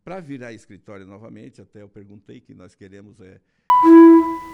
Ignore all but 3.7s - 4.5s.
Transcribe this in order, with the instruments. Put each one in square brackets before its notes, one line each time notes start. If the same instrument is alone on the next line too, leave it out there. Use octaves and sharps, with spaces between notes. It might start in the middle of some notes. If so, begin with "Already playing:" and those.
Already playing: [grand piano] B5
[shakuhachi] E4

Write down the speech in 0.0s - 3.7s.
Para virar escritório novamente, até eu perguntei que nós queremos é